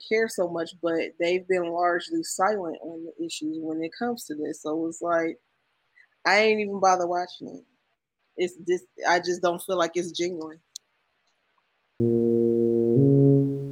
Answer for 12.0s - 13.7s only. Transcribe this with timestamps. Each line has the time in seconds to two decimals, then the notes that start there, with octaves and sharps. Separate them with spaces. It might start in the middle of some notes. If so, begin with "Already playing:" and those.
Already playing: A#2
12.96 C#3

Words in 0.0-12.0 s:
care so much, but they've been largely silent on the issues when it comes to this. So it's like I ain't even bother watching it. It's just I just don't feel like it's genuine.